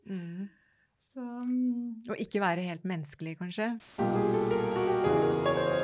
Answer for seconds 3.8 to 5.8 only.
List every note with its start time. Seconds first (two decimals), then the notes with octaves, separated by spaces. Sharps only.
3.98 B1 A#2 G3 A#3 G4
4.15 G#4
4.34 A4
4.51 A#4
4.76 F#4
4.87 G4
5.04 F#1 E2 C#3 E3 G#4
5.22 A#4
5.46 C#5
5.57 C5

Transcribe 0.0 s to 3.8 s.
Mm. Så, um, og ikke være helt menneskelig, kanskje?